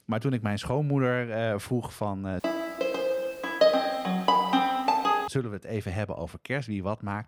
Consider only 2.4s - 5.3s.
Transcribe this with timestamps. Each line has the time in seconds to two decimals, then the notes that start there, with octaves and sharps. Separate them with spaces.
2.44 E4
2.81 C5
2.94 C5
3.44 E4
3.61 D#5
3.73 C4
4.05 F#3
4.28 B5
4.53 C4
4.88 A5
5.05 G#4